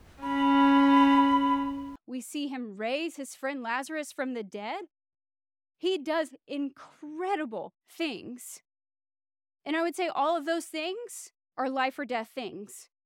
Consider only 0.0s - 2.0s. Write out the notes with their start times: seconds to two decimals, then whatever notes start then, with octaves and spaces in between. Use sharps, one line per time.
0.23 C#4 B5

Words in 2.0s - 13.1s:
We see him raise his friend Lazarus from the dead. He does incredible things. And I would say all of those things are life or death things,